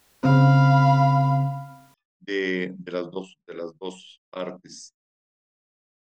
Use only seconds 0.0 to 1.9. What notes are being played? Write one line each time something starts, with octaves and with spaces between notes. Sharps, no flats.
C#3 C4 F5 B5